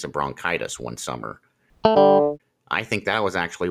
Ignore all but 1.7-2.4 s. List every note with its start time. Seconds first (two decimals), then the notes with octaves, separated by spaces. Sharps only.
1.85 A3
1.96 D3 G3